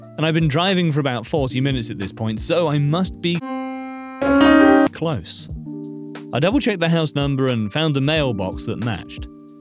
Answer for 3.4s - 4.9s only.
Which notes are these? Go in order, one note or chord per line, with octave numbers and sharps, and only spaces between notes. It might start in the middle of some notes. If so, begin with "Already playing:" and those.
Already playing: C4
C#4
D#4
G4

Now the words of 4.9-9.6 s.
close. I double checked the house number and found a mailbox that matched.